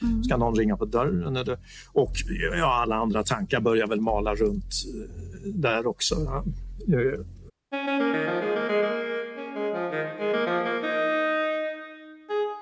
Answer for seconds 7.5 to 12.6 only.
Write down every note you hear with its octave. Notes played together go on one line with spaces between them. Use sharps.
C#4
C#4
A#3
D#3
F3
G#3
A#3
G#3
A#3
C#4
G#3
F3
D#3
G#3
A#3
F3
A#3
D#4
G#4